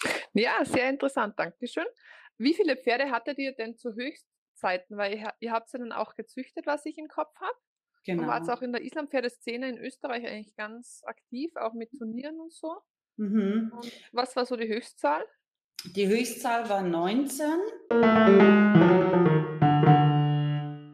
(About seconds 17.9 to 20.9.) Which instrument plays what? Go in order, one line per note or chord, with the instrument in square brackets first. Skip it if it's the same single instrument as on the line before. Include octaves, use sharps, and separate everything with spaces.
[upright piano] A#3
A3
A3
G3
G#3
E3
F3
F#3
F#3
F3
D#3
D3
D#3
D3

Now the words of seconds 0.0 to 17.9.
Ja, sehr interessant, Dankeschön. Wie viele Pferde hattet ihr denn zu Höchstzeiten? Weil ihr, ihr habt sie dann auch gezüchtet, was ich im Kopf habe. Genau. Und war auch in der Islampferdeszene in Österreich eigentlich ganz aktiv, auch mit Turnieren und so. Mhm. Und was war so die Höchstzahl? Die Höchstzahl war 19.